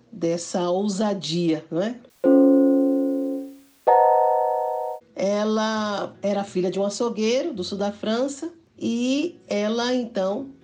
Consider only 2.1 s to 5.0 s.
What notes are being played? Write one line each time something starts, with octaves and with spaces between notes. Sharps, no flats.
C#4 F4 A4 C5
B4 C5 D#5 F#5 A5 A#5